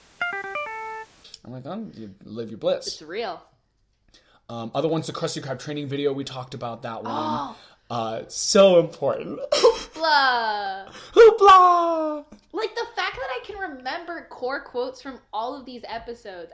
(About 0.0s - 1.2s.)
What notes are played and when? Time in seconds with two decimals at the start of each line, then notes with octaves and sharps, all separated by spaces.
0.21 F5
0.33 G4
0.44 G4
0.55 D5
0.66 A4